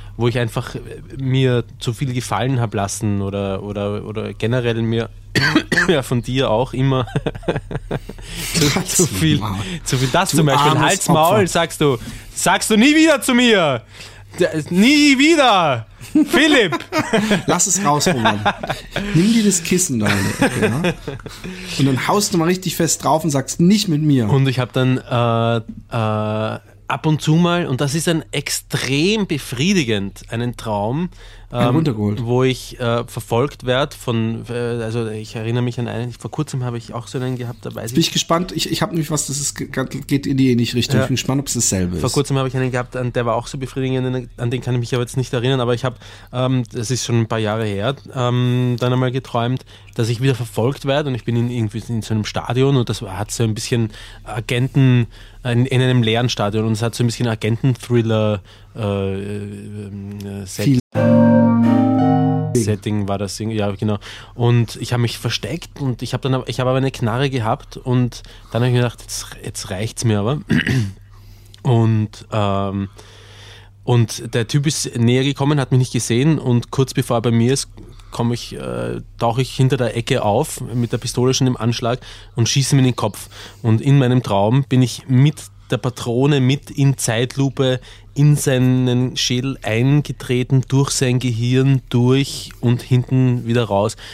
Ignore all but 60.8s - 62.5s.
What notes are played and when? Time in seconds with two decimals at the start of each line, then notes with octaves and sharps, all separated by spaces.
60.95 A2 D#3 A#3 C#4 C5 D5
61.63 A3 C4 D#4 D5
61.98 D#3 D#5 F#5